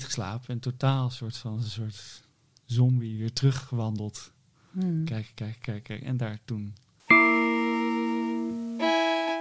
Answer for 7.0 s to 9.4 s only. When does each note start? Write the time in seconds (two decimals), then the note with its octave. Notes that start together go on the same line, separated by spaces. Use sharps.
7.10 A#3 E4 A#4 E5 C#6 D6 C7
8.80 E4 G#5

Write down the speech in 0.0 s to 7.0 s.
geslapen en totaal soort van een soort zombie weer teruggewandeld. Hmm. Kijken, kijken, kijken, kijken. En daar toen